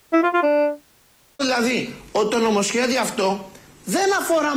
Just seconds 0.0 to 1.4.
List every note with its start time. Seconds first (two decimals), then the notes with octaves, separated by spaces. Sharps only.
0.13 E4
0.23 F4
0.34 F4
0.43 D4